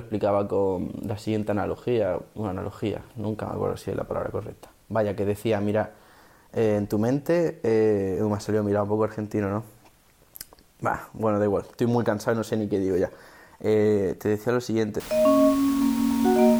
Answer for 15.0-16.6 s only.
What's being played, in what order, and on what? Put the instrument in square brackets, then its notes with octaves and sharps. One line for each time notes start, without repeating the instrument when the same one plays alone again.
[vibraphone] A#3 D#5
C#4
C#4
C#4
A#3
A#3
C#4
A#3
F#4 F#5
A#3 D#5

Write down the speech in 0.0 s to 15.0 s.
explicaba con la siguiente analogía, una analogía, nunca me acuerdo si es la palabra correcta. Vaya, que decía, mira, eh, en tu mente, eh, me ha salido mirar un poco argentino, ¿no? Bah, bueno, da igual, estoy muy cansado y no sé ni qué digo ya. Eh, te decía lo siguiente,